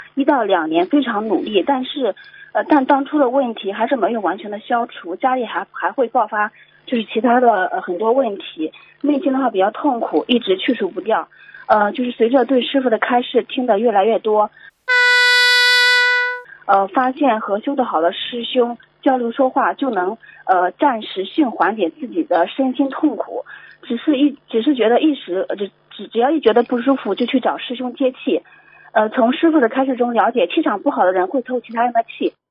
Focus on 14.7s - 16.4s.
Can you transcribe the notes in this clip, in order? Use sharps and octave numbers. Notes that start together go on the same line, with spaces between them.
B4